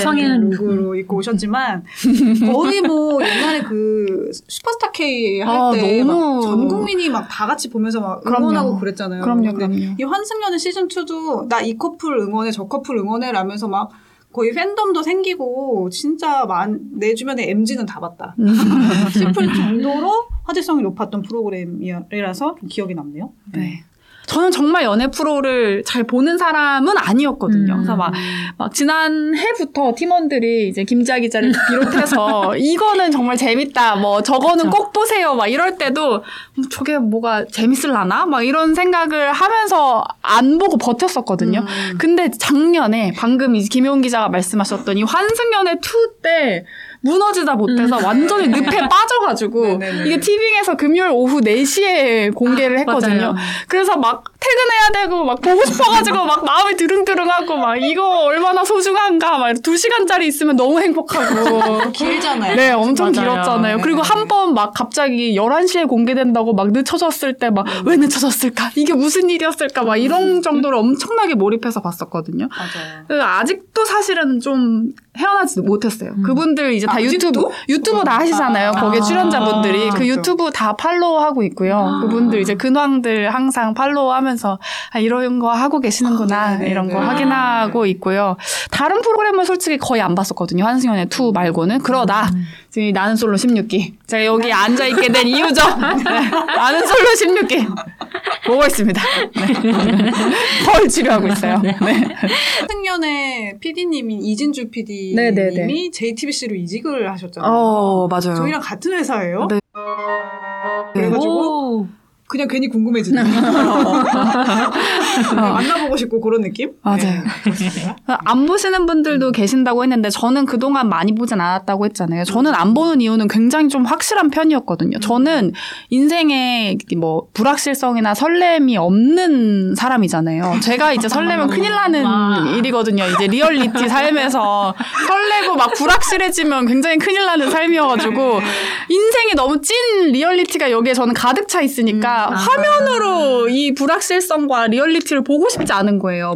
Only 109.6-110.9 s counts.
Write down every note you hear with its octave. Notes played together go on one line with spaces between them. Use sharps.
G#3 D#6
C#6
G#3 C6
A#5
G3
G3
G#3